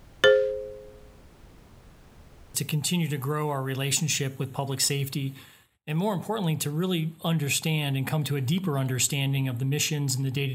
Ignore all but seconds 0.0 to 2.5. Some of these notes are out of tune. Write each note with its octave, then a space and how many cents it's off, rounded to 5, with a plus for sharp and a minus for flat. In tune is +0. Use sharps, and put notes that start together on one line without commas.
G#4 +15 C5 +10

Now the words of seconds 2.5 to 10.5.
to continue to grow our relationship with public safety and more importantly, to really understand and come to a deeper understanding of the missions and the day to